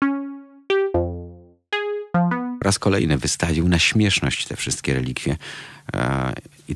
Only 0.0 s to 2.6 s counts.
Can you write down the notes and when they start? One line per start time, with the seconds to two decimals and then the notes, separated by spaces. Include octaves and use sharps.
0.02 C#4
0.70 G4
0.94 F2
1.73 G#4
2.14 F3
2.31 B3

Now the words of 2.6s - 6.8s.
raz kolejny wystawił na śmieszność te wszystkie relikwie. I